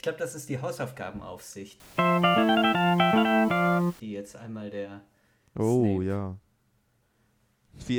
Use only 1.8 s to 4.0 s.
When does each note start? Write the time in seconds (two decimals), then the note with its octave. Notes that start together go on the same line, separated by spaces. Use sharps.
1.98 F3 C5 E5
2.23 D5 F5
2.36 A3 E4
2.49 G5
2.57 F5
2.64 E5 G5
2.74 F3 F5 A5
3.00 E5 G5
3.13 A3 E4 F5
3.25 E5 G5
3.50 F3 D5 F5